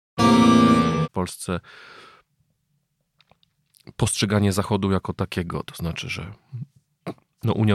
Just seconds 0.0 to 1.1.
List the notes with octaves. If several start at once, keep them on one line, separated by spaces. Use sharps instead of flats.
E2 A2 C3 A#3 B4 D6